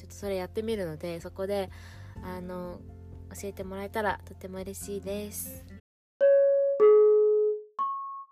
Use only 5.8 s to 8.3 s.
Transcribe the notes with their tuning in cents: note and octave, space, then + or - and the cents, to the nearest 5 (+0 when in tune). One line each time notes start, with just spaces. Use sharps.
C#5 +5
G#4 +35
C#6 -20